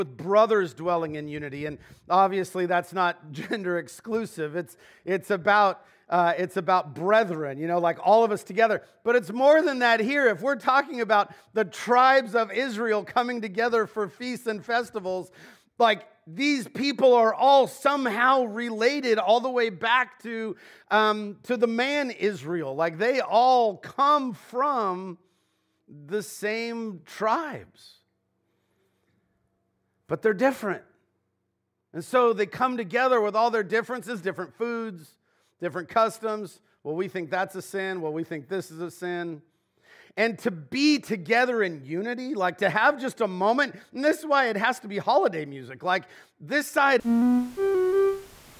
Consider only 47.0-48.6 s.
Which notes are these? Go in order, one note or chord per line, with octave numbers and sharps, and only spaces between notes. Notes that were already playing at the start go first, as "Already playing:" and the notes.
A#3
B3
G4
F#4
G4